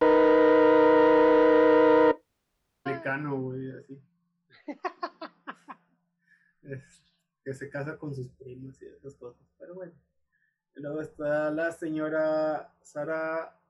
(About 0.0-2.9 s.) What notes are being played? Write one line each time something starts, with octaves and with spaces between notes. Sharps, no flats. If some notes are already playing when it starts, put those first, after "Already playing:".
D#4 A#4 B4